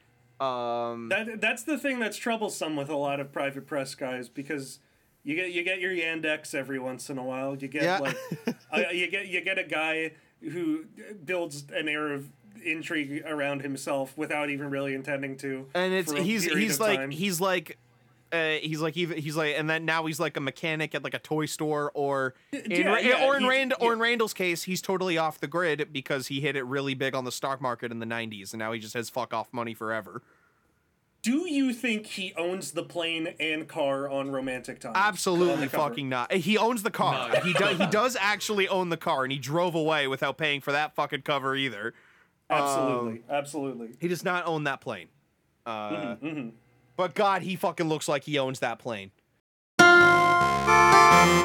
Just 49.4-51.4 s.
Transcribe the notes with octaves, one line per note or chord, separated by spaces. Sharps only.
F4 C6
G#1
C#2
F4 A4 D6
G4 F5
E2 F3 C6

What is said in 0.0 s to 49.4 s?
um That that's the thing that's troublesome with a lot of private press guys because You get you get your Jandek every once in a while. You get Yeah. like uh, you get you get a guy who builds an air of intrigue around himself without even really intending to. and it's he's he's like time. he's like uh, he's like even he's like and then now he's like a mechanic at like a toy store or in, yeah, yeah, or in he- Rand or in. Randall's case he's totally off the grid because he hit it really big on the stock market in the 90s and now he just has fuck off money forever. Do you think he owns the plane and car on Romantic Times? Absolutely On the cover? fucking not. He owns the car. No. He does he does actually own the car and he drove away without paying for that fucking cover either. Absolutely, absolutely. He does not own that plane. Uh, Mm-hmm, But God, he fucking looks like he owns that plane.